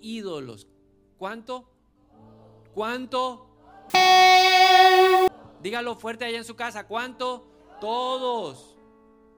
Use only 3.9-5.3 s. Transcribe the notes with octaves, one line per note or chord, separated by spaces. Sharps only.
F#4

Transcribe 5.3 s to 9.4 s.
Dígalo fuerte allá en su casa. ¿Cuánto? Todos